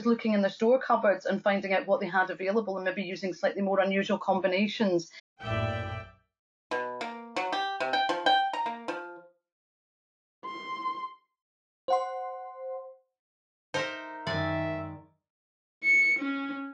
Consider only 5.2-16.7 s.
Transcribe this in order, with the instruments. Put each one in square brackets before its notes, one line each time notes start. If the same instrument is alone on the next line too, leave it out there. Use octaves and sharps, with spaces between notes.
[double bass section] A#1 F#2 A2 [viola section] D5 E5 G5
[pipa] B2
A#3
F#3
G4
C3
G5
F3
G5
A#5
A#3
F3
[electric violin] C6
[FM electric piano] C5 F#5 C6
[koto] D#4 A#4 E5 [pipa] C5
[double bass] F#2 D#3 [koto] G#3 D5 G#5 [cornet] E5
[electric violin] C#7
C#4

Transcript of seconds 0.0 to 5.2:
looking in their store cupboards and finding out what they had available and maybe using slightly more unusual combinations.